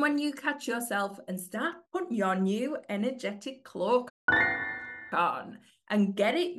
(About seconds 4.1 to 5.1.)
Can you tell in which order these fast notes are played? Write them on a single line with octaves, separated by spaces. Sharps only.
F#6 A6 A#6 C7